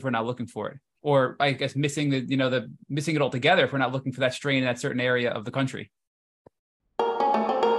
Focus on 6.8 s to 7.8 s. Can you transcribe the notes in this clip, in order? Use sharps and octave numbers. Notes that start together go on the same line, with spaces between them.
A#4
C#4
A3
C4
A#4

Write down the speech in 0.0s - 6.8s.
if we're not looking for it? Or i guess missing the you know the missing it altogether if we're not looking for that strain in that certain area of the country?